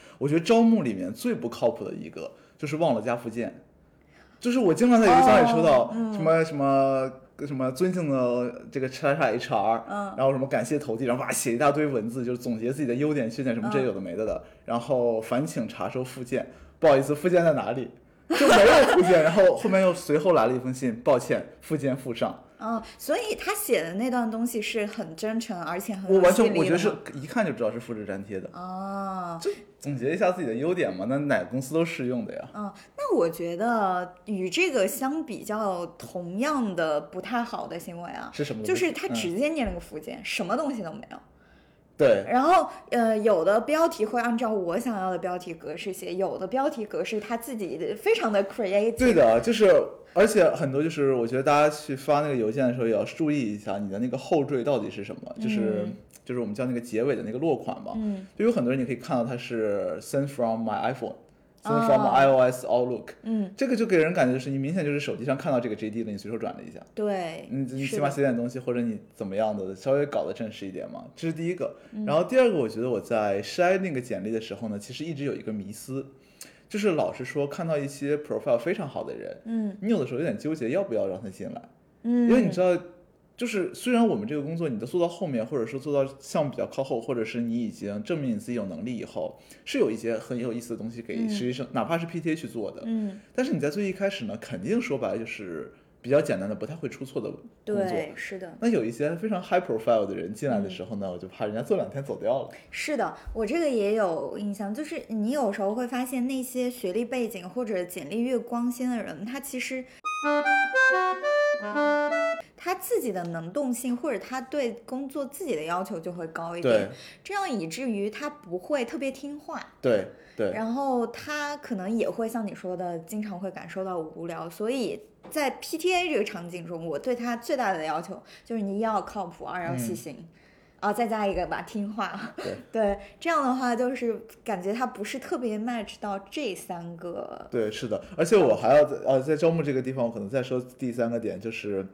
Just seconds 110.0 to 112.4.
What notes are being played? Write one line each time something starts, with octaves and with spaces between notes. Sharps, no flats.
D#6
D4
G5
C5
F#4
D5
G#3
D4
E5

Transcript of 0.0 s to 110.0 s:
我觉得招募里面最不靠谱的一个就是忘了加附件，就是我经常在邮箱里收到什么、什么。什么尊敬的这个叉叉 HR，嗯然后什么感谢投递，然后哇写一大堆文字，就是总结自己的优点、缺点什么这有的没的的，然后烦请查收附件，不好意思，附件在哪里？就没有附件，然后后面又随后来了一封信，抱歉，附件附上。哦，所以他写的那段东西是很真诚，而且很我完全我觉得是一看就知道是复制粘贴的，哦，就总结一下自己的优点嘛，那哪个公司都适用的呀。嗯，那我觉得与这个相比较，同样的不太好的行为啊，是什么就是他嗯直接念了个附件，什么东西都没有。对，然后，呃，有的标题会按照我想要的标题格式写，有的标题格式他自己非常的 creative。对的，就是而且很多就是我觉得大家去发那个邮件的时候也要注意一下你的那个后缀到底是什么，就是、就是我们叫那个结尾的那个落款嘛。嗯，就有很多人你可以看到它是 sent from my iPhone。Sent 哦。from iOS Outlook，嗯，这个就给人感觉是你明显就是手机上看到这个 JD 了，你随手转了一下，对，你你起码写点东西，或者你怎么样的，稍微搞得正式一点嘛，这是第一个。嗯。然后第二个，我觉得我在筛那个简历的时候呢，其实一直有一个迷思，就是老是说看到一些 profile 非常好的人，嗯。你有的时候有点纠结要不要让他进来，嗯，因为你知道。就是虽然我们这个工作你都做到后面，或者说做到项目比较靠后，或者是你已经证明你自己有能力以后，是有一些很有意思的东西给实习生，哪怕是 PTA 去做的。嗯，但是你在最一开始呢，肯定说白了就是比较简单的，不太会出错的工作。对，是的。那有一些非常 high profile 的人进来的时候呢，我就怕人家做两天走掉了。是的，我这个也有印象，就是你有时候会发现那些学历背景或者简历越光鲜的人，他其实